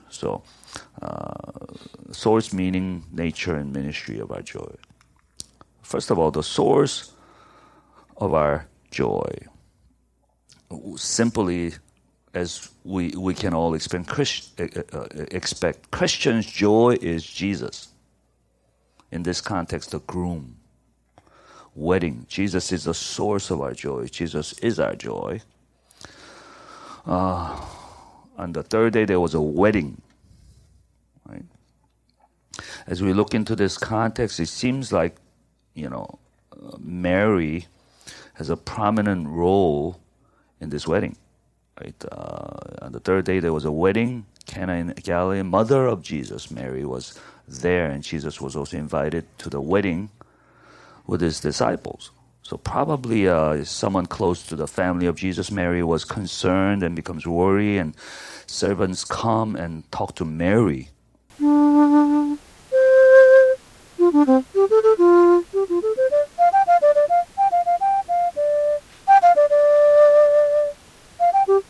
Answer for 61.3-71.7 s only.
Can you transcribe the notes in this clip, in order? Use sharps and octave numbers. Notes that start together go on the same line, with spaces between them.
D4
C5
F4
D4
C4
G4
A4
A4
F4
G4
F4
A4
C5
D5
F5
G5
F5
D5
D5
F5
G5
F5
F5
G5
F5
D5
G5
F5
D5
D5
F5
G5
G4